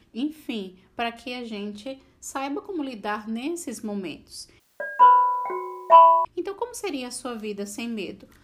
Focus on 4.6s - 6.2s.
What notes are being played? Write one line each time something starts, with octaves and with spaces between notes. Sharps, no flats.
D5
B4 C5 B5
F#4 G5
E5 G#5 A5 B5 C#6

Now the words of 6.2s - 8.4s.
Então, como seria a sua vida sem medo?